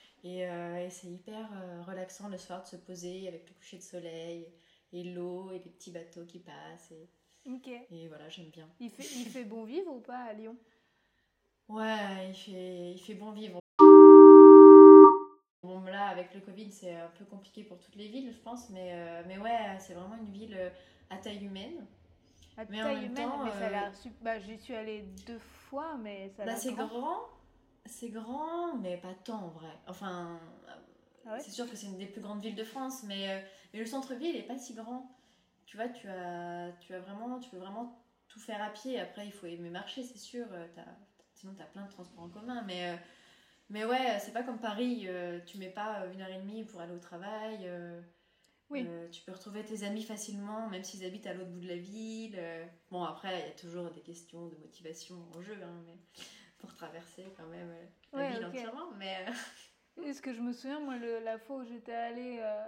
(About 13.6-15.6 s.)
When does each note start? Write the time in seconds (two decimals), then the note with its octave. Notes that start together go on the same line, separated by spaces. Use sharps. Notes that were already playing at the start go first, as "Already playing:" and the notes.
13.80 D#4 G4